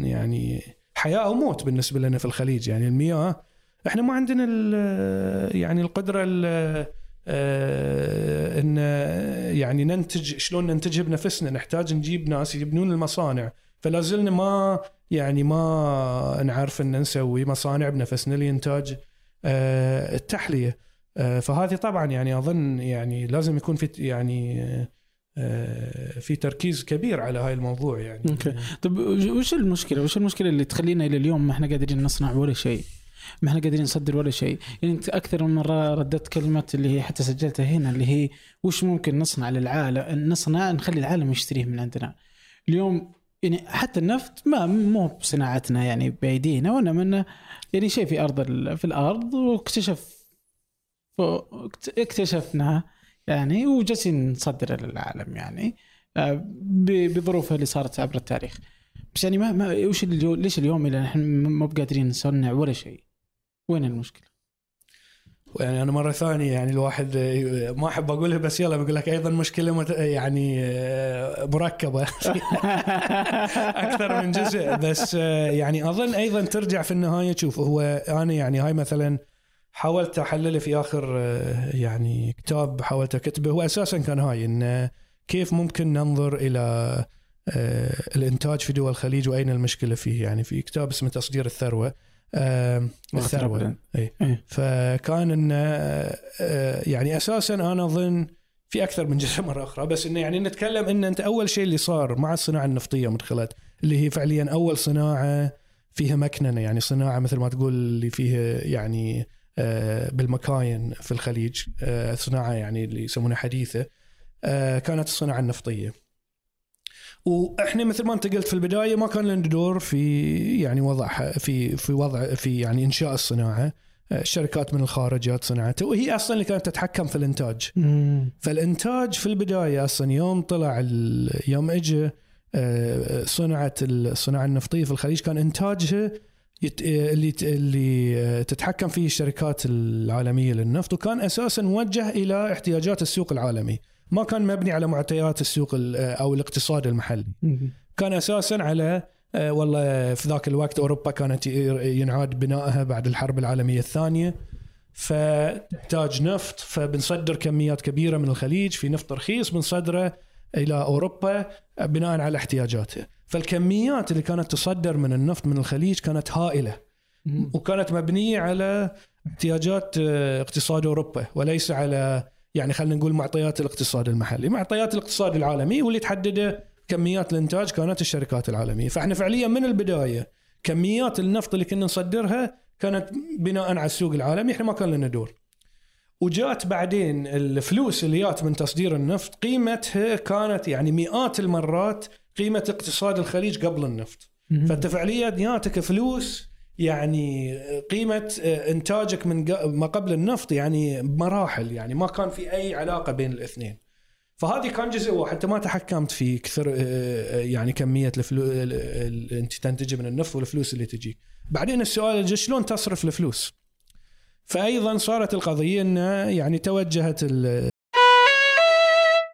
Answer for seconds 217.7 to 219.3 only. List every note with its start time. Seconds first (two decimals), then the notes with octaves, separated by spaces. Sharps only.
217.95 B4
218.26 C#5
218.58 E5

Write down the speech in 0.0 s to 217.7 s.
يعني حياة أو موت بالنسبة لنا في الخليج. يعني المياه إحنا ما عندنا يعني القدرة آه، إن يعني ننتج شلون ننتجها بنفسنا. نحتاج نجيب ناس يبنون المصانع. فلا زلنا ما يعني ما نعرف إن نسوي مصانع بنفسنا لإنتاج آه، التحلية. آه، فهذه طبعا يعني أظن يعني لازم يكون في يعني آه، في تركيز كبير على هاي الموضوع يعني. أوكي. طيب وش المشكلة؟ وش المشكلة اللي تخلينا إلى اليوم ما إحنا قادرين نصنع ولا شيء؟ ما إحنا قادرين نصدر ولا شيء؟ يعني أنت أكثر من مرة رددت كلمة اللي هي حتى سجلتها هنا اللي هي وش ممكن نصنع للعالم؟ نصنع نخلي العالم يشتريه من عندنا. اليوم يعني حتى النفط ما مو بصناعتنا يعني بأيدينا وإنما إنه يعني شيء في أرض في الأرض واكتشف اكت- اكتشفناه يعني وجالسين نصدره للعالم يعني آه، بظروفها اللي صارت عبر التاريخ بس يعني ما, ما وش اليوم ليش اليوم إلى الحين ما بقادرين نصنع ولا شيء وين المشكلة؟ يعني أنا مرة ثانية يعني الواحد ما أحب أقولها بس يلا بقول لك أيضا مشكلة مت- يعني مركبة. أكثر من جزء. بس يعني أظن أيضا ترجع في النهاية. شوف هو أنا يعني هاي مثلا حاولت احلله في آخر يعني كتاب حاولت أكتبه. هو أساسا كان هاي إن كيف ممكن ننظر إلى آه، الإنتاج في دول الخليج وأين المشكلة فيه. يعني في كتاب اسمه تصدير الثروة. الثروة. اي إيه. فكان انه آه، يعني أساسا أنا أظن في أكثر من جزء مرة أخرى بس انه يعني نتكلم إن أنت أول شيء اللي صار مع الصناعة النفطية من خلال اللي هي فعليا أول صناعة فيها مكننة يعني صناعة مثل ما تقول اللي فيها يعني آه، بالمكاين في الخليج آه، صناعة يعني اللي يسمونها حديثة آه، كانت الصناعة النفطية. وإحنا مثل ما أنت قلت في البداية ما كان لنا دور في يعني وضع في في وضع في يعني إنشاء الصناعة آه، شركات من الخارج جات صنعته وهي أصلا اللي كانت تتحكم في الإنتاج. مم. فالإنتاج في البداية أصلا يوم طلع يوم اجى آه، صنعت الصناعه النفطية في الخليج كان إنتاجها يت- اللي اللي آه، تتحكم فيه الشركات العالمية للنفط وكان أساسا موجه إلى احتياجات السوق العالمي. ما كان مبني على معطيات السوق ال- آه، أو الاقتصاد المحلي. كان أساسا على آه، والله في ذاك الوقت أوروبا كانت ينعاد بنائها بعد الحرب العالمية الثانية فتحتاج نفط فبنصدر كميات كبيرة من الخليج في نفط رخيص بنصدره إلى أوروبا بناء على احتياجاتها فالكميات اللي كانت تصدر من النفط من الخليج كانت هائلة. وكانت مبنية على احتياجات آه، اقتصاد أوروبا وليس على يعني خلينا نقول معطيات الاقتصاد المحلي، معطيات الاقتصاد العالمي واللي تحدده كميات الإنتاج كانت الشركات العالمية، فإحنا فعليا من البداية كميات النفط اللي كنا نصدرها كانت بناء على السوق العالمي، إحنا ما كان لنا دور. وجات بعدين الفلوس اللي جات من تصدير النفط قيمتها كانت يعني مئات المرات قيمة اقتصاد الخليج قبل النفط. فأنت فعليا جاتك فلوس يعني قيمة إنتاجك من ما قبل النفط يعني مراحل يعني ما كان في أي علاقة بين الاثنين. فهذه كان جزء واحد أنت ما تحكمت في كثر آه، يعني كمية الفلوس اللي أنت تنتجه من النفط والفلوس اللي تجي. بعدين السؤال شلون تصرف الفلوس؟ فايضا صارت القضية انه يعني توجهت ال-